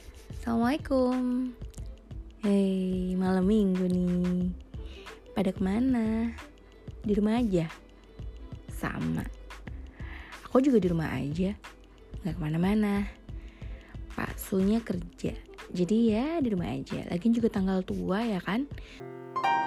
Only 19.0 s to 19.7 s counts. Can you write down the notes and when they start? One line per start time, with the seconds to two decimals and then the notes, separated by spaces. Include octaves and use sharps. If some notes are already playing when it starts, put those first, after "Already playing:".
Already playing: C3 F3
19.36 C6
19.44 G5 A#5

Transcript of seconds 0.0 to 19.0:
Assalamualaikum. Hei, malam minggu nih. Pada ke mana? Di rumah aja? Sama. Aku juga di rumah aja. Gak ke mana-mana. Pak Sunya kerja. Jadi ya di rumah aja. Lagian juga tanggal tua ya kan?